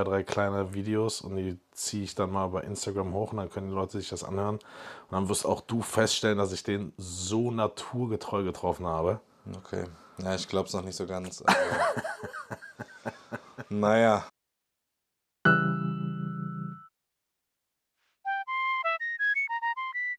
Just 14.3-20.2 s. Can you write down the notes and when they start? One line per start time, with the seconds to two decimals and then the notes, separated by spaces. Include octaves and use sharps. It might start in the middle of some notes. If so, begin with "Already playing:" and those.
15.45 C#3 E3 G3 E6 F#6
18.25 G5
18.47 C6
18.84 E5
19.00 A#6
19.19 G#6
19.35 C#7
19.49 A#5
19.61 A#5
19.76 C6
19.94 B6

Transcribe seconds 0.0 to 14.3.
drei kleine Videos und die ziehe ich dann mal bei Instagram hoch und dann können die Leute sich das anhören. Und dann wirst auch du feststellen, dass ich den so naturgetreu getroffen habe. Okay. Ja, ich glaube es noch nicht so ganz. naja,